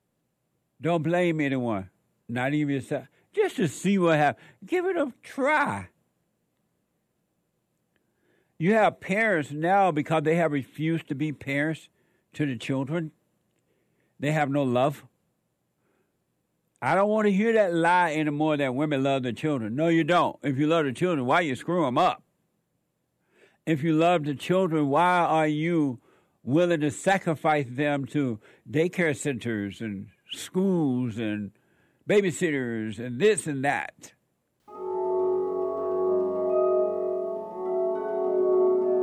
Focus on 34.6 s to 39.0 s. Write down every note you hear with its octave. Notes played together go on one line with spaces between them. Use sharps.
G#4
F#2 A4
E3
F#2
C#3
F#2
E3
F#2
C#3
F#2
G#3
F#2
E3
F#2 D#5
G#3
F#2
E3
C#3
A3
C#3
F#3
C#3 E5
A3
C#3 F#5
F#3
B2
B2
A3
A3
B2